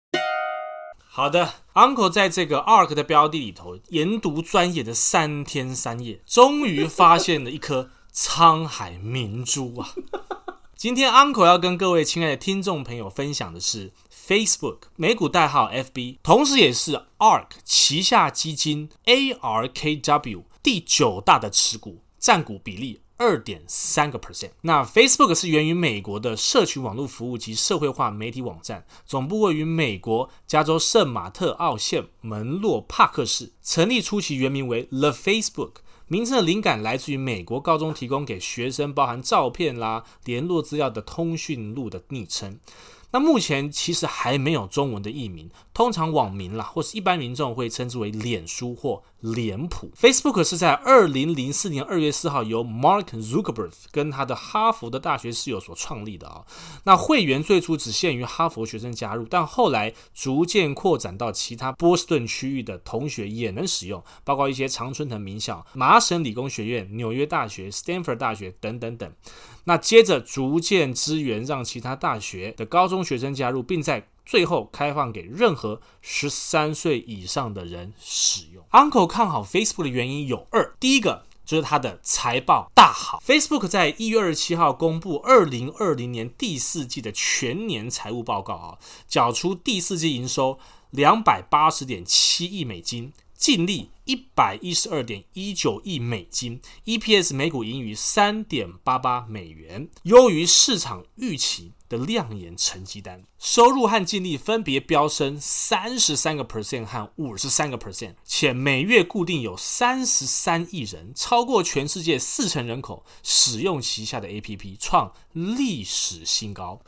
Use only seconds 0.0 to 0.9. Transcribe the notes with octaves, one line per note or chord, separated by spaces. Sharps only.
D#5 F5 F#5